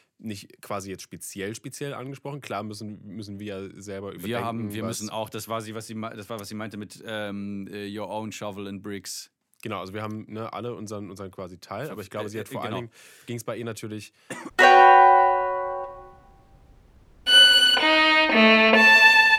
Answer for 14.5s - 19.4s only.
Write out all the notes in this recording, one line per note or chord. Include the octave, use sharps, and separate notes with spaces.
F#4 B4 C#5 G5
F#6
D#4
A3
A5